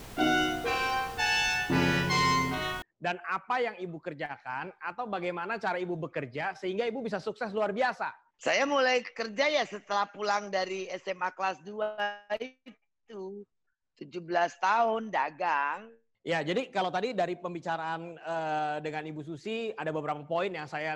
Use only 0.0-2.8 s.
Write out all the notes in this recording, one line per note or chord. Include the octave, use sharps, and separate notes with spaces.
D#3 B3 F#4 F5 F#5
C4 F#4 A#4 G5 E7
F#5 G#5 A5
F#1 F2 F3 C#4 D4 B4
F#4 A#4 C6
D#4 F#4